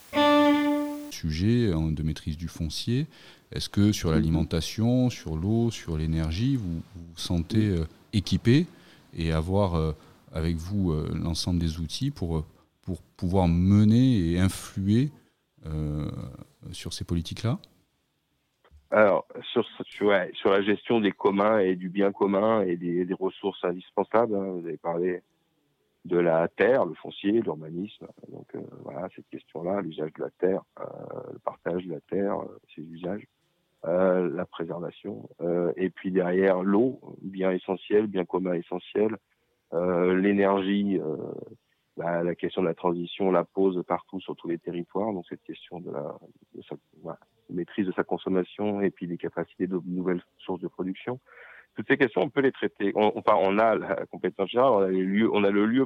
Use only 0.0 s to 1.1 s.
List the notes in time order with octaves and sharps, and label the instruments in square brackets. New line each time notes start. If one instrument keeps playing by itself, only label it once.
[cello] D4